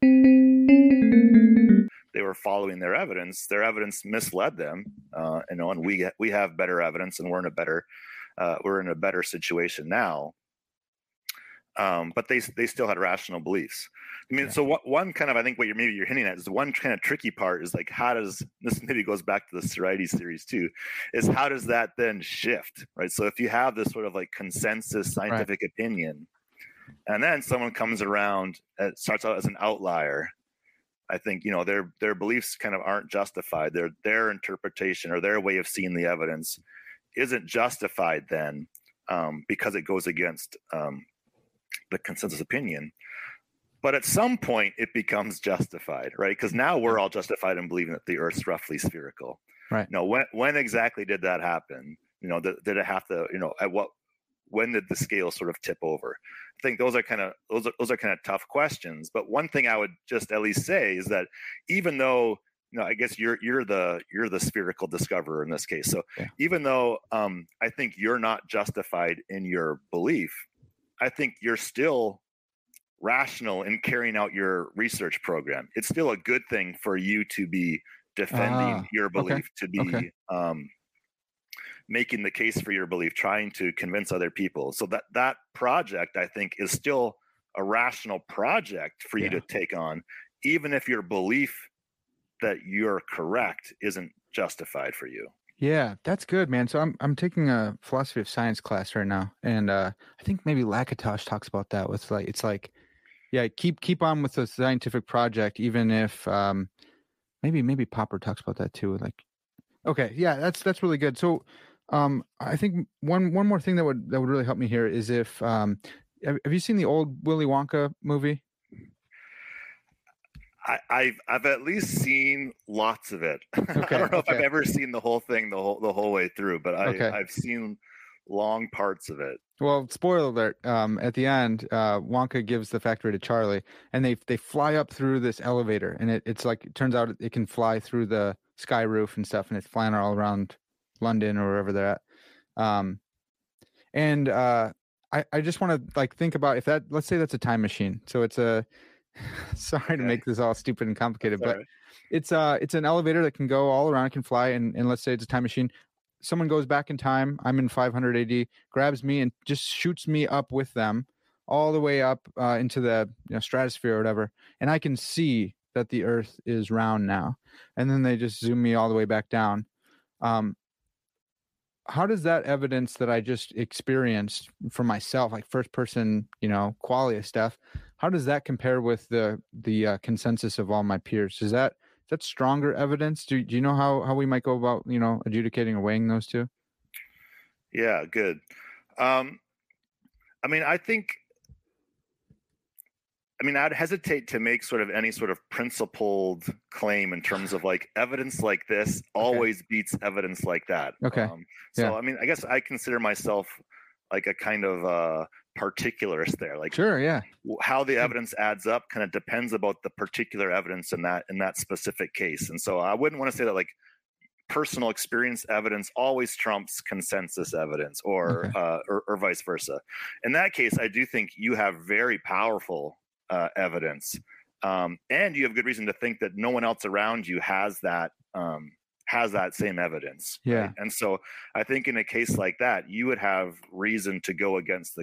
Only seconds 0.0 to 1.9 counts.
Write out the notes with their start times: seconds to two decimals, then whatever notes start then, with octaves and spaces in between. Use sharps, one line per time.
0.03 C4
0.24 C4
0.69 C#4
0.90 C4
1.02 A3
1.12 A#3
1.34 A3
1.56 A#3
1.69 G3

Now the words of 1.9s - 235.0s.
they were following their evidence. Their evidence misled them, uh, you know, and we we have better evidence, and we're in a better uh, we're in a better situation now. Um, but they they still had rational beliefs. I mean, yeah. so what, one kind of I think what you're maybe you're hinting at is the one kind of tricky part is like how does this maybe goes back to the Sorites series too, is how does that then shift, right? So if you have this sort of like consensus scientific right. opinion, and then someone comes around and starts out as an outlier. I think you know their their beliefs kind of aren't justified. Their their interpretation or their way of seeing the evidence isn't justified then um, because it goes against um, the consensus opinion. But at some point it becomes justified right? Because now we're all justified in believing that the earth's roughly spherical. Right. You know when when exactly did that happen? You know did, did it have to you know at what when did the scale sort of tip over? I think those are kind of those are those are kind of tough questions. But one thing I would just at least say is that even though you know, I guess you're you're the you're the spherical discoverer in this case. So yeah. even though um, I think you're not justified in your belief, I think you're still rational in carrying out your research program. It's still a good thing for you to be defending ah, your belief, okay. to be okay. um, making the case for your belief, trying to convince other people. So that that project, I think, is still a rational project for you yeah. to take on, even if your belief that you're correct isn't justified for you. Yeah, that's good, man. So I'm I'm taking a philosophy of science class right now, and uh, I think maybe Lakatos talks about that. With like, it's like, yeah, keep keep on with the scientific project, even if um, maybe maybe Popper talks about that too. Like, okay, yeah, that's that's really good. So um, I think one one more thing that would that would really help me here is if um, have, have you seen the old Willy Wonka movie? I, have I've at least seen lots of it. Okay, I don't know okay. if I've ever seen the whole thing the whole the whole way through, but I, okay. I've seen long parts of it. Well, spoiler alert! Um, at the end, uh, Wonka gives the factory to Charlie, and they they fly up through this elevator, and it, it's like it turns out it can fly through the sky roof and stuff, and it's flying all around London or wherever they're at. Um, and uh, I I just want to like think about if that let's say that's a time machine. So it's a sorry okay. to make this all stupid and complicated, but it's uh it's an elevator that can go all around, it can fly, and and let's say it's a time machine. Someone goes back in time. I'm in 500 AD, grabs me and just shoots me up with them all the way up uh, into the you know, stratosphere or whatever, and I can see that the Earth is round now. And then they just zoom me all the way back down. Um, how does that evidence that I just experienced for myself, like first person, you know, quality stuff, how does that compare with the the uh, consensus of all my peers? Is that is that stronger evidence? Do, do you know how how we might go about you know adjudicating or weighing those two? Yeah, good. Um, I mean, I think. I mean, I'd hesitate to make sort of any sort of principled claim in terms of like evidence like this always okay. beats evidence like that. Okay. Um, so, yeah. I mean, I guess I consider myself like a kind of uh, particularist there. Like, sure, yeah. How the evidence adds up kind of depends about the particular evidence in that in that specific case. And so, I wouldn't want to say that like personal experience evidence always trumps consensus evidence or, okay. uh, or, or vice versa. In that case, I do think you have very powerful uh, evidence, um, and you have good reason to think that no one else around you has that um, has that same evidence. Yeah, right? and so I think in a case like that, you would have reason to go against the